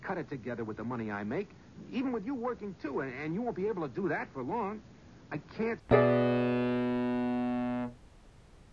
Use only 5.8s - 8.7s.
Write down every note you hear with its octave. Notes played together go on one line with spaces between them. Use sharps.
B2 G#4 D5 E5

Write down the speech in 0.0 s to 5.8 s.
cut it together with the money I make, even with you working too, and, and you won't be able to do that for long. I can't